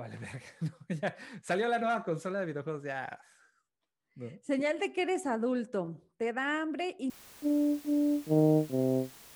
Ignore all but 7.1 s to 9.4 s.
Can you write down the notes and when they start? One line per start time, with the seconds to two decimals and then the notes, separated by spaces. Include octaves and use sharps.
7.43 D4
7.86 D4
8.29 D#3
8.71 C3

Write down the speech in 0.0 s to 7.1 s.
vale verga, Ya salió la nueva consola de videojuegos, ya. Señal de que eres adulto, te da hambre y